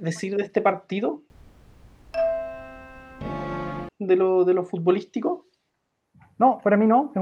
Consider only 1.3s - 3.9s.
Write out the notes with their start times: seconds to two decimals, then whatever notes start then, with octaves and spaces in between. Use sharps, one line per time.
2.14 C4 E5
3.20 G1 F3 A3 C#4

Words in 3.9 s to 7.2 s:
de lo, de lo futbolístico? No, para mí no. Es